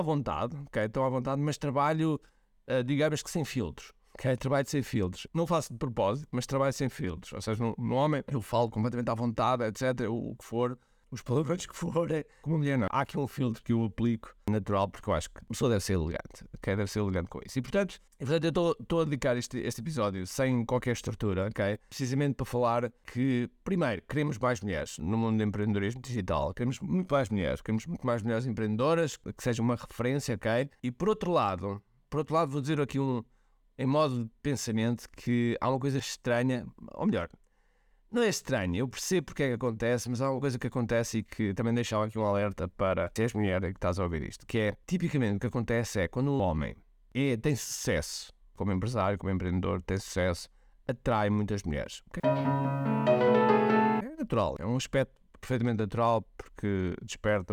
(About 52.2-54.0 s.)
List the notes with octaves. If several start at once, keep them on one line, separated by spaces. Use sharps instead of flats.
C#3 D#5
C#3
C#3
A3
B2 D#5
B4
A3
A4
A3 G#4
A3 A4